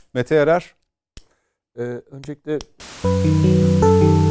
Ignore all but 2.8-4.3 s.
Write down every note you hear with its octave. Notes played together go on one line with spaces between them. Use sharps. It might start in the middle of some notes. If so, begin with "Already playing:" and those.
F#2 B4
D#3
F#3
F#2
F#2 A4
D#3 G4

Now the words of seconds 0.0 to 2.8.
Mete Yarar. Ee, öncelikle